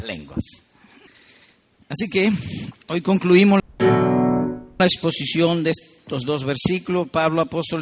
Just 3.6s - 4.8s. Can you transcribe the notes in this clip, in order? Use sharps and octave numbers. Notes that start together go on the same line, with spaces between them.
E2 G#2 B2 D3 F#3